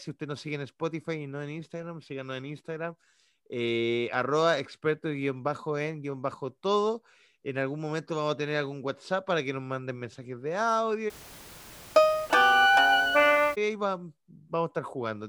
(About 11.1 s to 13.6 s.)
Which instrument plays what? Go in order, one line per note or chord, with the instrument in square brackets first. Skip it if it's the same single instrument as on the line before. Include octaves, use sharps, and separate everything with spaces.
[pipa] D#5
[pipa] B2 G4 [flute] G5 [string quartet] F#6
[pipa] C#3
[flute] D4